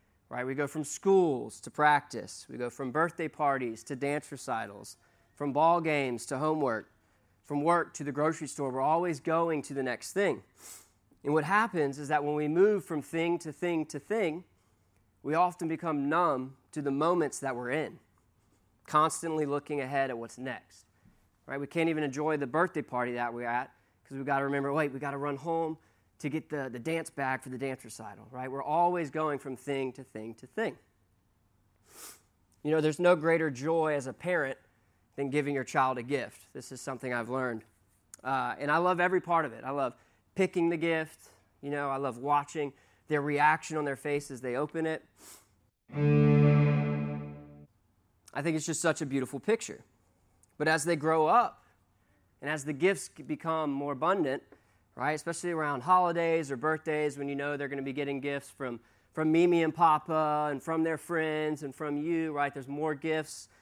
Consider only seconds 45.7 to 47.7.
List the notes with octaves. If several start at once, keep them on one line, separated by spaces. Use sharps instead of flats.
D2 D3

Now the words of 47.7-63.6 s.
I think it's just such a beautiful picture. But as they grow up and as the gifts become more abundant, right, especially around holidays or birthdays when you know they're going to be getting gifts from, from Mimi and Papa and from their friends and from you, right, there's more gifts,